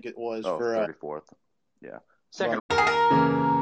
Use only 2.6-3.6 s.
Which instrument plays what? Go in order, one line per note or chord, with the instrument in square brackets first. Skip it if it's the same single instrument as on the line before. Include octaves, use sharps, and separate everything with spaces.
[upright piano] D#2 [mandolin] A#4
[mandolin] G#4
A#4
[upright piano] C#3 E3 A#3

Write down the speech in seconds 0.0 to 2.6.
it was oh, for thirty fourth. Uh, yeah. Second